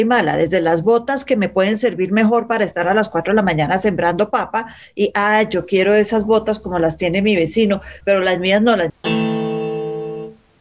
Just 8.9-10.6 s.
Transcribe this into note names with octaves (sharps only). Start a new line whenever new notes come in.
D#3 E3 A3